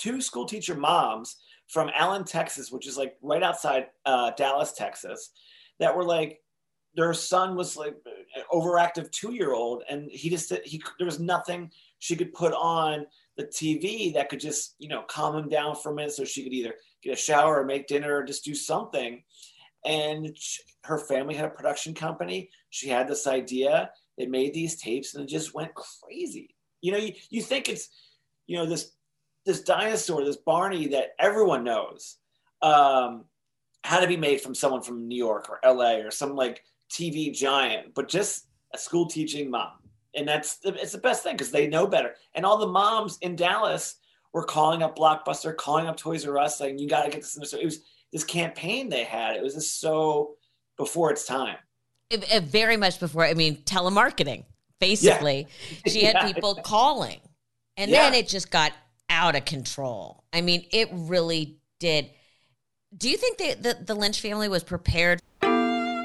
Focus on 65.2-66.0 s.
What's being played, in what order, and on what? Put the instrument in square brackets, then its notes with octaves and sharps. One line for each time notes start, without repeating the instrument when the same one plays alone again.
[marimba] B3 E4 A4 [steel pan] G4 [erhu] F5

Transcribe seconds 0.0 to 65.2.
two school teacher moms from Allen, Texas, which is like right outside uh, Dallas, Texas, that were like their son was like an overactive two year old, and he just he there was nothing she could put on the TV that could just you know calm him down for a minute, so she could either get a shower or make dinner or just do something. And sh her family had a production company. She had this idea. They made these tapes, and it just went crazy. You know, you, you think it's you know this this dinosaur, this Barney that everyone knows, um, had to be made from someone from New York or LA or some like TV giant, but just a school teaching mom. And that's it's the best thing because they know better. And all the moms in Dallas were calling up Blockbuster, calling up Toys R Us, saying, "You got to get this." Store. It was this campaign they had. It was just so before its time. It, it very much before, I mean, telemarketing, basically. She had Yeah. people calling. And Yeah. then it just got out of control. I mean, it really did. Do you think that the, the Lynch family was prepared